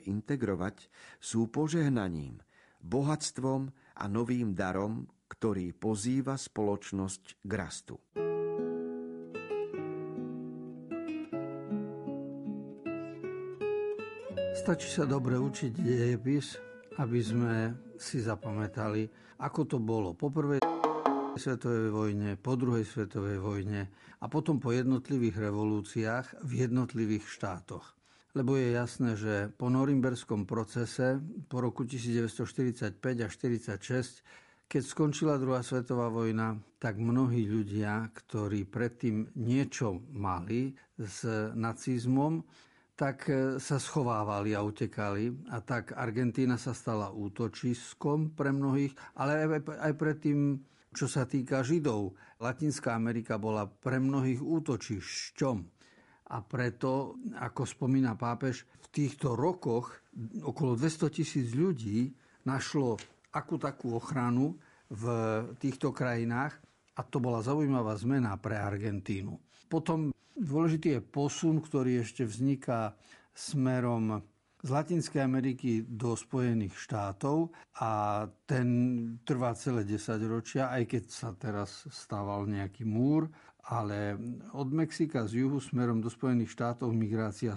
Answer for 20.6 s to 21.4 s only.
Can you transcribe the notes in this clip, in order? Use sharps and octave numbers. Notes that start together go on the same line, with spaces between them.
E3
D#3
C#3